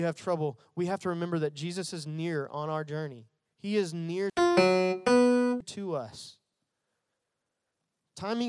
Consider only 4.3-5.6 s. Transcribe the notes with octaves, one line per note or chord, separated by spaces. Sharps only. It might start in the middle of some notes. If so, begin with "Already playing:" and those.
F4
F#3
B3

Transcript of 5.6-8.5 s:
to us. Timing